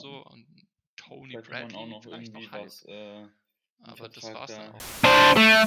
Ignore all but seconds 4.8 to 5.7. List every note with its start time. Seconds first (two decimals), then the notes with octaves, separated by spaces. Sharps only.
5.04 D4 C5
5.36 A3